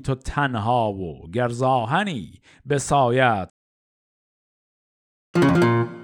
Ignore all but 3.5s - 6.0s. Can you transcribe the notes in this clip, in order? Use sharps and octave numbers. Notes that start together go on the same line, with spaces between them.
F3
C#3
F2
F3
A#2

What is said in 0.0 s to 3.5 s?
تو تنها و گرزاهنی به سایت